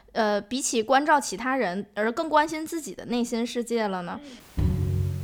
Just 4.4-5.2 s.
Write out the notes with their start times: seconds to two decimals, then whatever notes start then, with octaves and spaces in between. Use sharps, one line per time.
4.57 F#2 C#3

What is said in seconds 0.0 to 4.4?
呃，比起关照其他人而更关心自己的内心世界了呢？